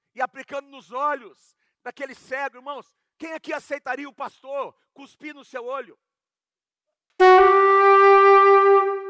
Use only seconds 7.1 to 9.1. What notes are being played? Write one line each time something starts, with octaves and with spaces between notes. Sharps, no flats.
F#4
G4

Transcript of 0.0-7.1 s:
e aplicando nos olhos daquele cego, irmãos, quem aqui aceitaria o pastor cuspir no seu olho?